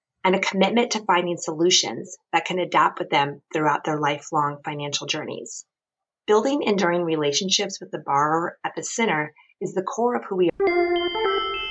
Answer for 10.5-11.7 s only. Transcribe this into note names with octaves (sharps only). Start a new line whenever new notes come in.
G4
F4 C7
G7
A4
G4 E6
E7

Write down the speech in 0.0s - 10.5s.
and a commitment to finding solutions that can adapt with them throughout their lifelong financial journeys. Building enduring relationships with the borrower at the center is the core of who we